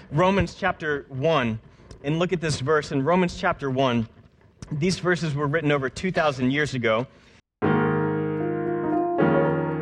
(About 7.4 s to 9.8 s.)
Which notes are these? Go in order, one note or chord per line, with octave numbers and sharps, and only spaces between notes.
G#2 D#3 A#3 G#4
F4
F4
D#4
F4
F2 D#3 A#3 C#4 G#4
C#5
A#4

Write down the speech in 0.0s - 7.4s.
Romans chapter 1 and look at this verse. In Romans chapter 1, these verses were written over 2,000 years ago,